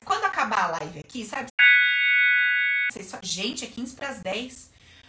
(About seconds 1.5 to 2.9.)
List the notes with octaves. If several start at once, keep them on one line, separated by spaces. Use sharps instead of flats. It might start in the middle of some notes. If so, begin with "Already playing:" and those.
F#6 G#6 B6 C#7 D#7 F7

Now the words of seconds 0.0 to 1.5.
Quando acabar a live aqui, sabe?